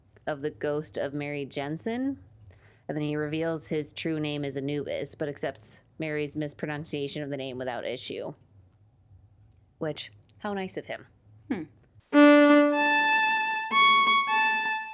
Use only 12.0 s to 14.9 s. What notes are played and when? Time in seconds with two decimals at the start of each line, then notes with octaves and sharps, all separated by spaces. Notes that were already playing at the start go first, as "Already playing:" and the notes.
12.14 D4
12.75 A5
13.73 C#6
14.30 A5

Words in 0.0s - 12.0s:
of the ghost of Mary Jensen. And then he reveals his true name is Anubis, but accepts Mary's mispronunciation of the name without issue. Which, how nice of him.